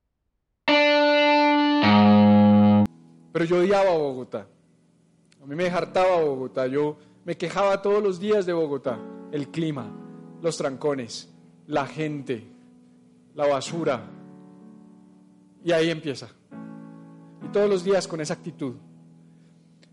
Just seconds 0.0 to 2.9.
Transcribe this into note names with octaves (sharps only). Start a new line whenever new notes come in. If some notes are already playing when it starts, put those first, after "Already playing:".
D4
G#2